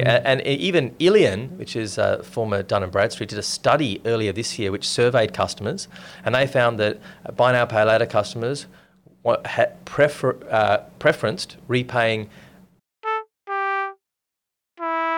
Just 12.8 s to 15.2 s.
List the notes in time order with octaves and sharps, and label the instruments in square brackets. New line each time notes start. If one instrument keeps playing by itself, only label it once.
[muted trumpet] A4
G4
E4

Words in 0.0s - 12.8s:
A- And, even illion, which is uh, former Dun & Bradstreet, did a study earlier this year which surveyed customers, and they found that uh, buy now, pay later customers had prefer, uh, preferenced repaying